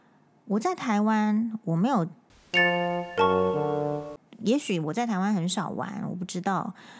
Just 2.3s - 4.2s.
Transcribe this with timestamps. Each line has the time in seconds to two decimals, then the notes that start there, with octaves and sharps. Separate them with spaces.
2.54 F3 A6 C#7 F7
3.18 F#2 A#4 A5 C#6
3.53 D3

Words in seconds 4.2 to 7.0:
也许我在台湾很少玩，我不知道，